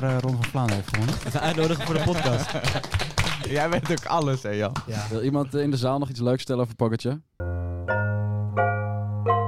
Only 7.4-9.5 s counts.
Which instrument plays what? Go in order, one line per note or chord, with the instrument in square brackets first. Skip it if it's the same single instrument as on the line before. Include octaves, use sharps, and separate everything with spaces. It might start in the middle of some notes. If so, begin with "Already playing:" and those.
Already playing: [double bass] F2 [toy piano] F4 C5
[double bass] G#2 [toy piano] C5 D#5 A#5
[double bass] G#2 [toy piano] G#4 C5 F5 G#5
[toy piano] A#4 F5 C6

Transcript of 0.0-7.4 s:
eh Ronde van Vlaanderen heeft gewonnen? Even uitnodigen voor de podcast. Jij weet ook alles, hè Jan? Ja. Wil iemand in de zaal nog iets leuks stellen over Pogacar?